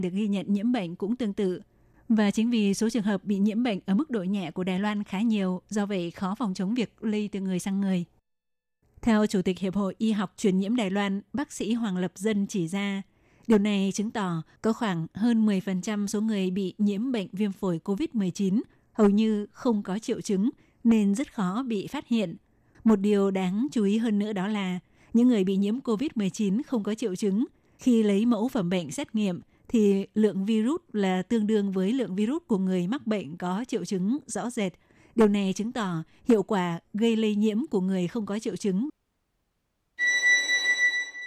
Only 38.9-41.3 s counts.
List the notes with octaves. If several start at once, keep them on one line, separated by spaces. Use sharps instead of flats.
B6